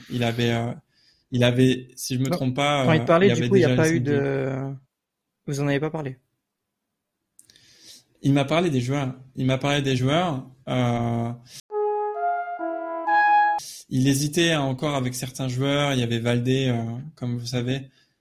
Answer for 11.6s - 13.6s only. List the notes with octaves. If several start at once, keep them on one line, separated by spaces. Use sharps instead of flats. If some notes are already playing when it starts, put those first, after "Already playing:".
G#4
F5
E4
G#5